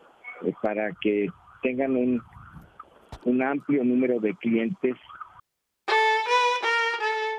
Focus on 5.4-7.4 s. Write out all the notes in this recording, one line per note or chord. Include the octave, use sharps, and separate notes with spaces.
A4
B4
A#4
A4